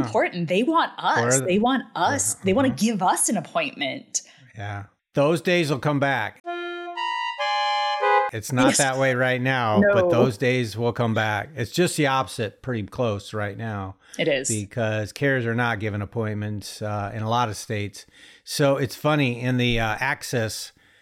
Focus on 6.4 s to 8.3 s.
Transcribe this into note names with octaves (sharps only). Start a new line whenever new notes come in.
F4
A#5 B5
D5 G#5 C6
G#4 B4 C5